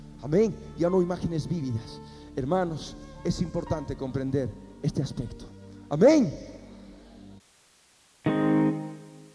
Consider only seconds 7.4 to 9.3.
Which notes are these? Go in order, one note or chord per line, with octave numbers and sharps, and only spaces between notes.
D#3 G#3 C4 D#4